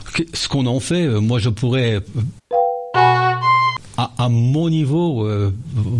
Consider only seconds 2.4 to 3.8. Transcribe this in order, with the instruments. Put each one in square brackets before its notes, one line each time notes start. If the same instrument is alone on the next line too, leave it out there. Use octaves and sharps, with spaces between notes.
[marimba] B4 F5 G5
[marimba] B2 G#5 B5 [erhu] F#4
[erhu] C6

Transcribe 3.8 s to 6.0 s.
à, mon niveau euh,